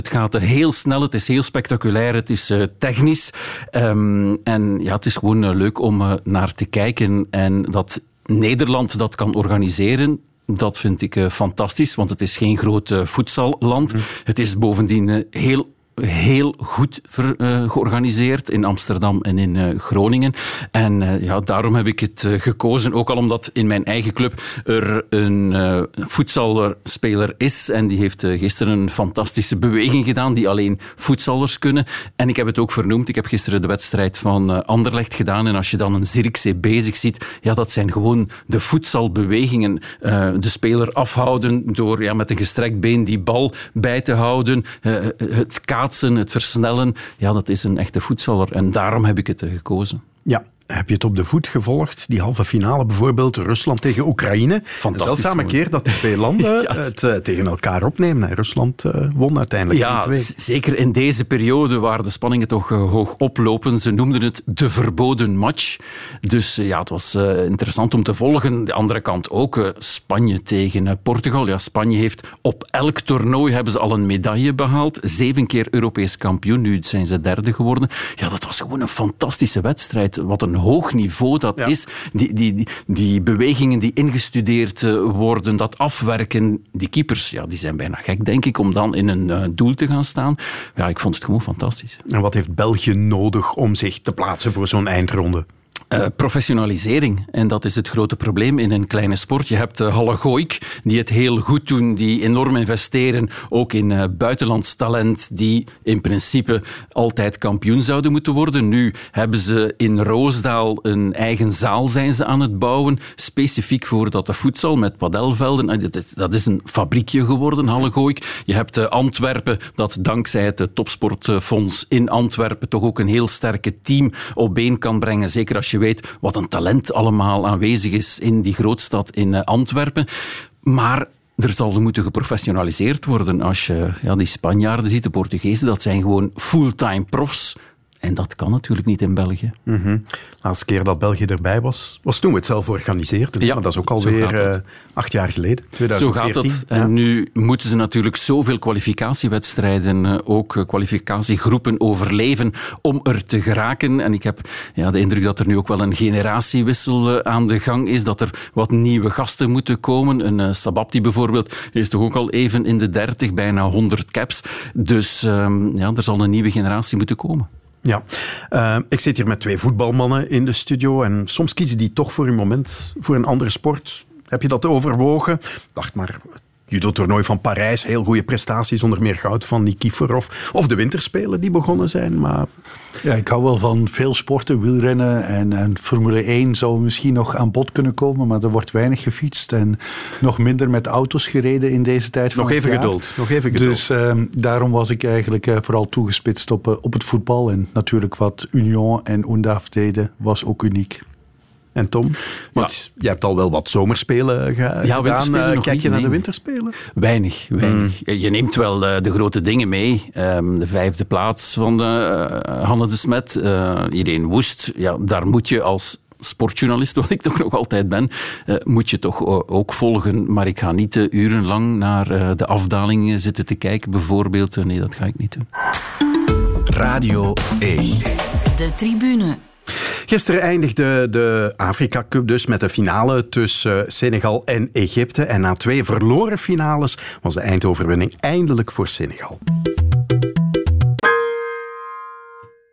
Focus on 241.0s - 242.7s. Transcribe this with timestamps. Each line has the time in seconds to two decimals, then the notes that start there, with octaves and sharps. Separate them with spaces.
241.03 A#4 C6 D#6 G6 G#6 C7